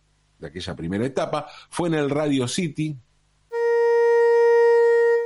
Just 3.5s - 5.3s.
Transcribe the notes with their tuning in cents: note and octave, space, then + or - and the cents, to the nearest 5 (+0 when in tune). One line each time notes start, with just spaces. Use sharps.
A#4 +5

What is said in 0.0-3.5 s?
de aquella primera etapa, fue en el Radio City,